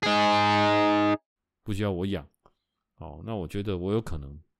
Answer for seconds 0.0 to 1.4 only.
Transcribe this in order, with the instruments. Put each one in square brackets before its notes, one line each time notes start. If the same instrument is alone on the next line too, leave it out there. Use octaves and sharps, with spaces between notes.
[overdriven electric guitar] D#4 G#4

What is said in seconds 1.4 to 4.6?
不需要我养，哦，那我觉得我有可能